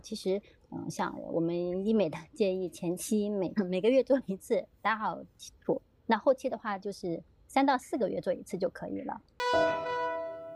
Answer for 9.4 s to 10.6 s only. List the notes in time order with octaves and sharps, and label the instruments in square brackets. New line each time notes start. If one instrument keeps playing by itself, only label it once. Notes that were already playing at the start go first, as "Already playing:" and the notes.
Already playing: [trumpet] B4
[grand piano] E5
[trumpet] B4